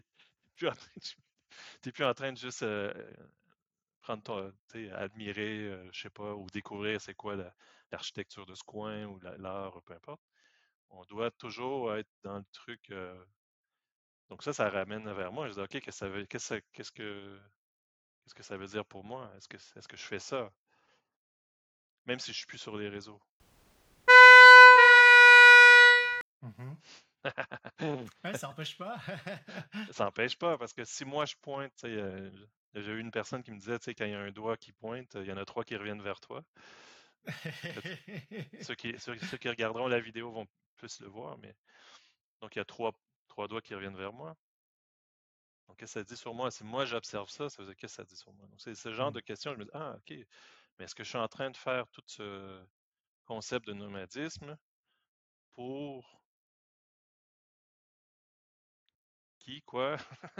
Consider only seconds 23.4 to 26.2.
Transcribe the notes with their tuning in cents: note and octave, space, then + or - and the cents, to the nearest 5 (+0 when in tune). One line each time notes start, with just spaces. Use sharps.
B4 +25
B4 -25